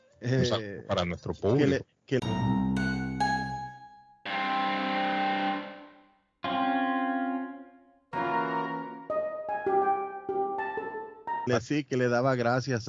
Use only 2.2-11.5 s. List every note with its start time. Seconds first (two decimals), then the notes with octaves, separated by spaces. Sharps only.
2.22 B1 A2 A#5
2.40 C2
2.76 F#5
3.20 G#5
4.26 G2 C4
6.44 C4 C#4 F4
8.13 E3 A#3 C#4 F4 F#4 A#4
9.10 D#5
9.49 G#5
9.66 G4
9.82 G5
10.29 G4
10.58 A5
10.77 A4
11.27 A#5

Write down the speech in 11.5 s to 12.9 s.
le sí, que le daba gracias